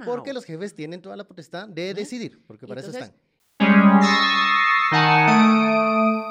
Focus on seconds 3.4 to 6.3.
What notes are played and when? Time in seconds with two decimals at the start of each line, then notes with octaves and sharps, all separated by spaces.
3.60 G3 G#3 C#4
4.01 C#6 D#6 E6 A6 A#6 C7
4.91 D#3 D#4 F#5 G#5 A5
5.27 A3 D#6 D7